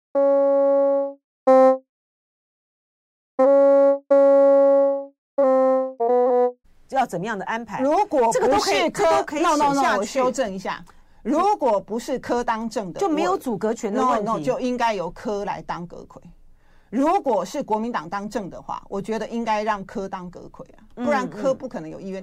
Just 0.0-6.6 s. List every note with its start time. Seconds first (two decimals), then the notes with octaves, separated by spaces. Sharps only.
0.15 C#4
1.47 C4
3.39 C4
3.45 C#4
4.11 C#4
5.38 C#4
5.43 C4
6.00 A#3
6.08 B3
6.27 C4
6.30 B3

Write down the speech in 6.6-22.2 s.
要怎么样的安排？如果这个都是柯，no no no，我修正一下，如果不是科当政的，就没有组阁权的问题，no, no, 就应该由科来当阁揆。如果是国民党当政的话，我觉得应该让柯当阁魁啊，不然柯不可能有意愿。